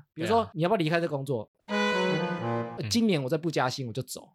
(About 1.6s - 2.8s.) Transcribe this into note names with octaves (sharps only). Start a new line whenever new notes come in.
G#3 B4
F#3
D#3
F3
A#2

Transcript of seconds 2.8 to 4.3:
今年我再不加薪，我就走。